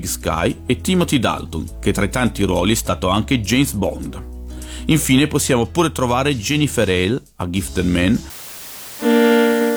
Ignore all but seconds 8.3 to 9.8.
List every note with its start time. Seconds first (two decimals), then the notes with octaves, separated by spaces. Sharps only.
9.00 A#3 D4